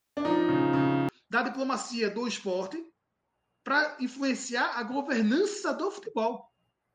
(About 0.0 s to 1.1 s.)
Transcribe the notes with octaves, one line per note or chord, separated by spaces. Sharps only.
D4
F3 D#4
C#3
C#3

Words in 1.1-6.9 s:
da diplomacia do esporte, para influenciar a governança do futebol.